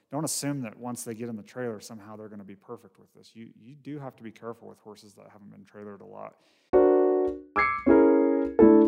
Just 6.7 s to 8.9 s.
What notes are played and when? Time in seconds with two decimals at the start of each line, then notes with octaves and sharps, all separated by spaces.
6.73 D4 F#4 A#4 C5
7.56 D6 E6 G#6 C7 C#7
7.86 C#4 E4 G#4 A#4
8.59 A3 D4 E4 A4